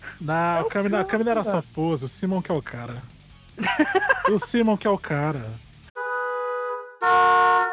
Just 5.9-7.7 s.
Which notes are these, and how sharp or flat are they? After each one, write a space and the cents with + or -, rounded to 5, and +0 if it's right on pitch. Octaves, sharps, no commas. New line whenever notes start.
G#4 +0 B4 +0
F#4 -35 A#4 -20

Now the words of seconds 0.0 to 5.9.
Não, o Kamina, Kamina era só pose, o Simon que é o cara. o Simon que é o cara.